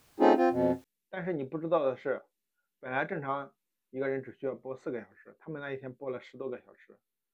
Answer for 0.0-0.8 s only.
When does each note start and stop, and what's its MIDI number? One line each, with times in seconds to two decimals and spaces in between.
0.20 0.33 57
0.20 0.33 60
0.20 0.33 61
0.20 0.33 63
0.20 0.33 65
0.20 0.33 68
0.37 0.49 60
0.37 0.49 65
0.51 0.72 41
0.51 0.72 47